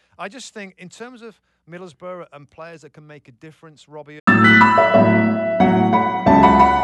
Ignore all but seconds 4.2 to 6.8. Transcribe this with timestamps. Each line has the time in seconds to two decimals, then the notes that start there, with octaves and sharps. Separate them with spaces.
4.27 A2 F#3 E6 A6
4.44 F#6 B6
4.61 B5 E6
4.78 E5
4.94 A2 F#3 E5
5.60 A2 F#3 F#5
5.93 F#5 B5
6.26 C#2 C#3 F#3 E5 A5
6.43 F#5 B5
6.59 F#5 B5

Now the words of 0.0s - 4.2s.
I just think, in terms of Middlesbrough and players that can make a difference, Robbie